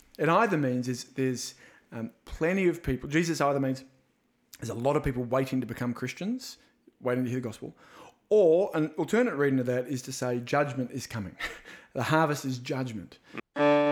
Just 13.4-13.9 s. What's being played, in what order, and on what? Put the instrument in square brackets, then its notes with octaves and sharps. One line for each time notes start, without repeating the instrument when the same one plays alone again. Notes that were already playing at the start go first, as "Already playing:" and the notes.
[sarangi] D3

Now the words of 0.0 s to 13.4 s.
It either means is there's um, plenty of people. Jesus either means there's a lot of people waiting to become Christians, waiting to hear the gospel, or an alternate reading of that is to say judgment is coming. the harvest is judgment.